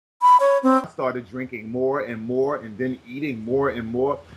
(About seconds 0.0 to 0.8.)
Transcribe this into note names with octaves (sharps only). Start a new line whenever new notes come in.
B5
C#5
C4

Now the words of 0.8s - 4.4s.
I started drinking more and more, and then eating more and more,